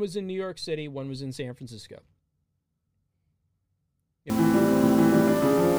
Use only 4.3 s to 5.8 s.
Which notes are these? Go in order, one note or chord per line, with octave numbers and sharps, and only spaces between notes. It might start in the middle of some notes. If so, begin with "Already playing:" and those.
Already playing: A2 C4
E3
G3
C4
A2
E3
G3
D4
C#3
F3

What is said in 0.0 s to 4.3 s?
was in New York City, one was in San Francisco. You